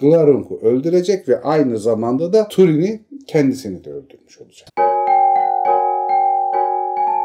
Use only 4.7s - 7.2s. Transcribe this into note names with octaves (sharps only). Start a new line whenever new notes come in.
F#4 A#4 C#5 G#5
G5
F#5
F#4 A#4 C#5 G#5
G5
F#4 A#4 C#5 G#5
G#5
A5